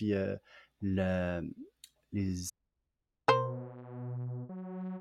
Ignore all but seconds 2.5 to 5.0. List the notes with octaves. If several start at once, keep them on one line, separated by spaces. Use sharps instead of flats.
B2 A#4 C5
F#3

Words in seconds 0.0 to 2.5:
il les